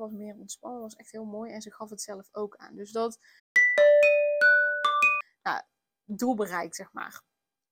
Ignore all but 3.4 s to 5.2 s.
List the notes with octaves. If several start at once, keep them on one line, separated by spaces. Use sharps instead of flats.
B6
D5
D#7
F#6
D6
D#7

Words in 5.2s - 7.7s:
nou, doel bereikt, zeg maar.